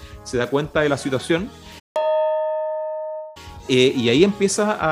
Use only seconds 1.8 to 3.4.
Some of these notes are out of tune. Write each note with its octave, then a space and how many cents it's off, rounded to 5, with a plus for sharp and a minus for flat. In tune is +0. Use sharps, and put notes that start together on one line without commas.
D#5 +0 A#5 -45